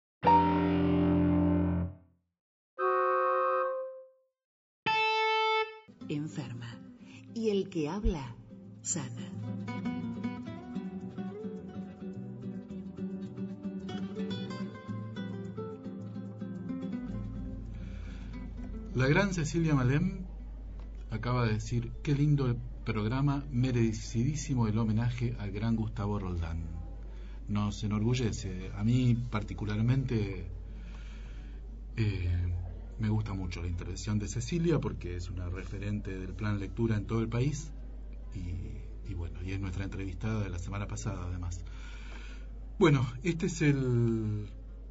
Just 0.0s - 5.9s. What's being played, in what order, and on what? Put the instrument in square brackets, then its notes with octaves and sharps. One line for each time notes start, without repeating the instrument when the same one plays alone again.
[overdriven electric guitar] F2 G4 [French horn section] D4 [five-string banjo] B4 A#5
[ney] F#4 [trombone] C5 [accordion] D#6 E6 G6
[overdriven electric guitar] A4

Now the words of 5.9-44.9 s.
enferma y el que habla sana. La gran Cecilia Malem acaba de decir, qué lindo el programa, merecidísimo el homenaje al gran Gustavo Roldán. Nos enorgullece. A mí particularmente eh, me gusta mucho la intervención de Cecilia porque es una referente del plan lectura en todo el país y, bueno, y es nuestra entrevistada de la semana pasada además. Bueno, este es el